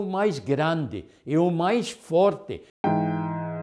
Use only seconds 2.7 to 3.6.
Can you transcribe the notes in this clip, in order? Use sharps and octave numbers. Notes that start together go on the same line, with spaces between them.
G#2 E3 G5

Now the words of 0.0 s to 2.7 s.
mais grande, é o mais forte,